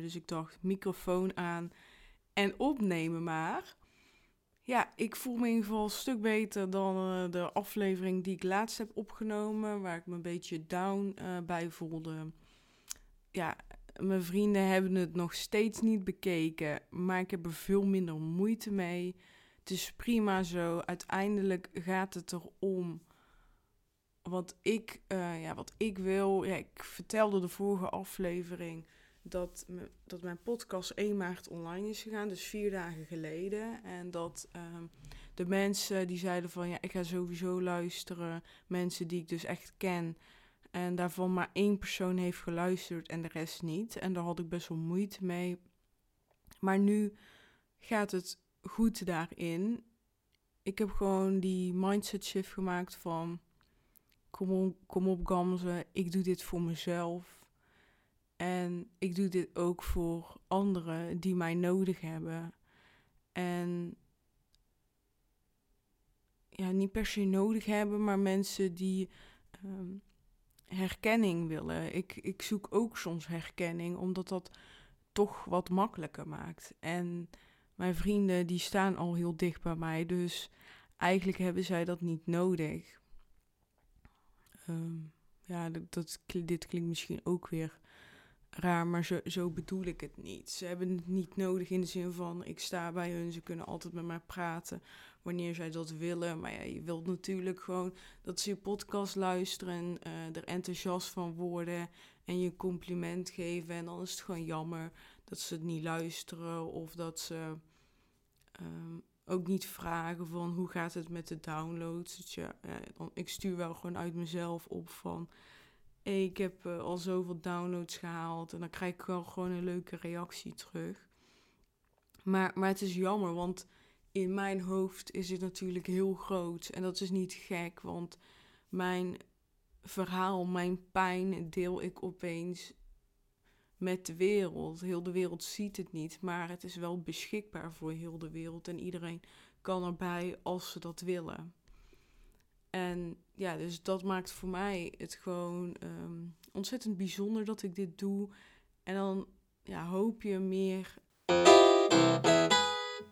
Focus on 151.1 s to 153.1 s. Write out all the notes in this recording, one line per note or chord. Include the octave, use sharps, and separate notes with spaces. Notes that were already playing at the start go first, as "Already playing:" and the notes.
F2
E4 F4 G4 C5 D#5
C2 E3 C5
E2 G#4 E5
G#4 B4 B5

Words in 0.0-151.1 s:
Dus ik dacht, microfoon aan en opnemen maar. Ja, ik voel me in ieder geval een stuk beter dan eh, de aflevering die ik laatst heb opgenomen. Waar ik me een beetje down uh, bij voelde. Ja, mijn vrienden hebben het nog steeds niet bekeken, maar ik heb er veel minder moeite mee. Het is prima zo. Uiteindelijk gaat het erom wat ik, uh, ja, wat ik wil. Ja, ik vertelde de vorige aflevering dat, dat mijn podcast 1 maart online is gegaan, dus vier dagen geleden. En dat uh, de mensen die zeiden van ja, ik ga sowieso luisteren. Mensen die ik dus echt ken. En daarvan maar één persoon heeft geluisterd en de rest niet. En daar had ik best wel moeite mee. Maar nu gaat het goed daarin. Ik heb gewoon die mindset shift gemaakt van... Kom op, kom op Gamze, ik doe dit voor mezelf. En ik doe dit ook voor anderen die mij nodig hebben. En ja, niet per se nodig hebben, maar mensen die... Um, herkenning willen. Ik, ik zoek ook soms herkenning, omdat dat toch wat makkelijker maakt. En mijn vrienden die staan al heel dicht bij mij, dus eigenlijk hebben zij dat niet nodig. Um, ja, dat, dit klinkt misschien ook weer raar, maar zo, bedoel ik het niet. Ze hebben het niet nodig in de zin van ik sta bij hun, ze kunnen altijd met mij praten wanneer zij dat willen. Maar ja, je wilt natuurlijk gewoon dat ze je podcast luisteren, uh, er enthousiast van worden en je compliment geven. En dan is het gewoon jammer dat ze het niet luisteren of dat ze um, ook niet vragen van hoe gaat het met de downloads. Dus ja, dan, ik stuur wel gewoon uit mezelf op van ik heb uh, al zoveel downloads gehaald en dan krijg ik wel gewoon een leuke reactie terug. Maar, maar het is jammer, want in mijn hoofd is het natuurlijk heel groot. En dat is niet gek, want mijn verhaal, mijn pijn deel ik opeens met de wereld. Heel de wereld ziet het niet, maar het is wel beschikbaar voor heel de wereld. En iedereen kan erbij als ze dat willen. En ja, dus dat maakt voor mij het gewoon um, ontzettend bijzonder dat ik dit doe. En dan ja, hoop je meer